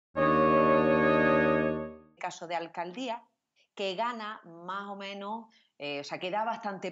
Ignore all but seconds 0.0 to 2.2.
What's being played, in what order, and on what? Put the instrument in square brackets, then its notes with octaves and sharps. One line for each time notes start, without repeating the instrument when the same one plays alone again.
[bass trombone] D#2 [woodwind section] D4 C#5 D#5